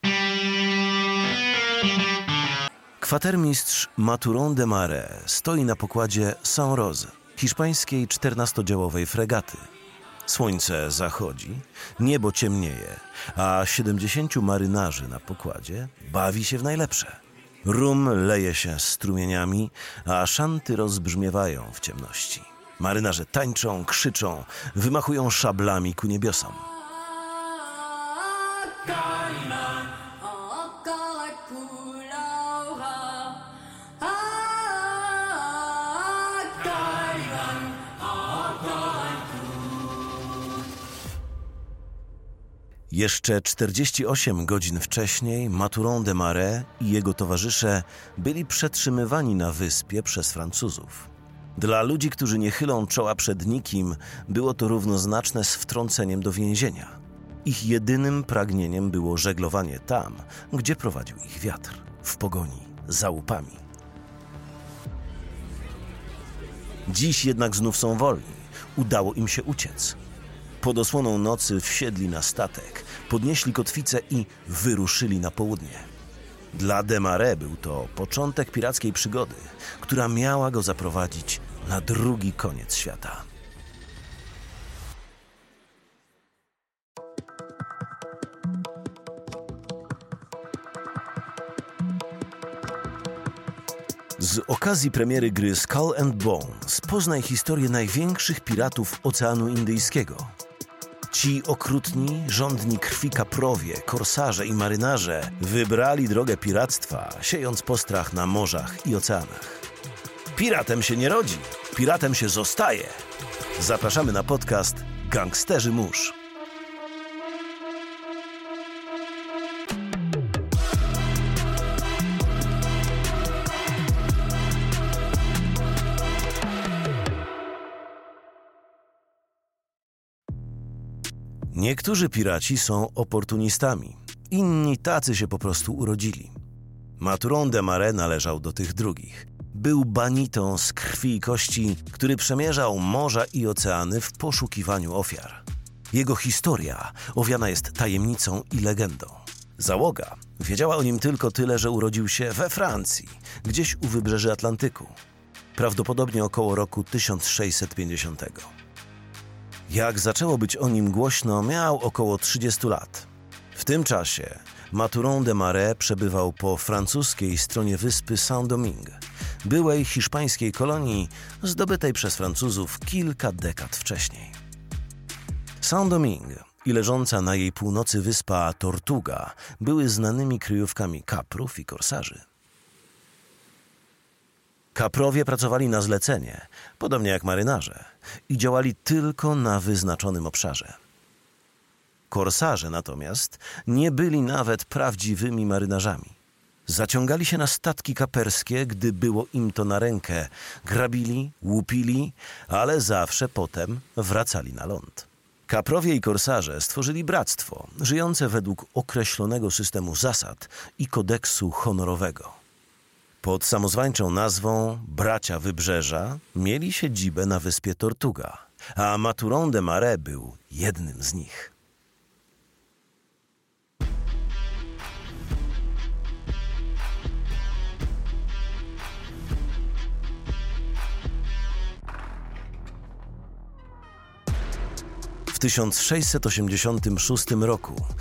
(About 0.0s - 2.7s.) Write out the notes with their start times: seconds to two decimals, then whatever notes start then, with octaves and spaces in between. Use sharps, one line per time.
0.04 G3
1.24 B3
1.54 A#3
1.83 G3
1.99 G3
2.29 D3
2.44 C#3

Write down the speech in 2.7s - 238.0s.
Kwatermistrz Maturon de Marais stoi na pokładzie Saint-Rose, hiszpańskiej 14-działowej fregaty. Słońce zachodzi, niebo ciemnieje, a 70 marynarzy na pokładzie bawi się w najlepsze. Rum leje się strumieniami, a szanty rozbrzmiewają w ciemności. Marynarze tańczą, krzyczą, wymachują szablami ku niebiosom. Jeszcze 48 godzin wcześniej Maturon de Marais i jego towarzysze byli przetrzymywani na wyspie przez Francuzów. Dla ludzi, którzy nie chylą czoła przed nikim, było to równoznaczne z wtrąceniem do więzienia. Ich jedynym pragnieniem było żeglowanie tam, gdzie prowadził ich wiatr, w pogoni za łupami. Dziś jednak znów są wolni. Udało im się uciec. Pod osłoną nocy wsiedli na statek, podnieśli kotwicę i wyruszyli na południe. Dla Demare był to początek pirackiej przygody, która miała go zaprowadzić na drugi koniec świata. Z okazji premiery gry Skull and Bones poznaj historię największych piratów Oceanu Indyjskiego. Ci okrutni, żądni krwi kaprowie, korsarze i marynarze wybrali drogę piractwa, siejąc postrach na morzach i oceanach. Piratem się nie rodzi, piratem się zostaje. Zapraszamy na podcast Gangsterzy Mórz. Niektórzy piraci są oportunistami, inni tacy się po prostu urodzili. Maturon de Marais należał do tych drugich. Był banitą z krwi i kości, który przemierzał morza i oceany w poszukiwaniu ofiar. Jego historia owiana jest tajemnicą i legendą. Załoga wiedziała o nim tylko tyle, że urodził się we Francji, gdzieś u wybrzeży Atlantyku. Prawdopodobnie około roku 1650. Jak zaczęło być o nim głośno, miał około 30 lat. W tym czasie Maturon de Marais przebywał po francuskiej stronie wyspy Saint-Domingue, byłej hiszpańskiej kolonii zdobytej przez Francuzów kilka dekad wcześniej. Saint-Domingue i leżąca na jej północy wyspa Tortuga były znanymi kryjówkami kaprów i korsarzy. Kaprowie pracowali na zlecenie, podobnie jak marynarze, i działali tylko na wyznaczonym obszarze. Korsarze natomiast nie byli nawet prawdziwymi marynarzami. Zaciągali się na statki kaperskie, gdy było im to na rękę, grabili, łupili, ale zawsze potem wracali na ląd. Kaprowie i korsarze stworzyli bractwo, żyjące według określonego systemu zasad i kodeksu honorowego. Pod samozwańczą nazwą Bracia Wybrzeża mieli siedzibę na wyspie Tortuga, a Maturon de Marais był jednym z nich. W 1686 roku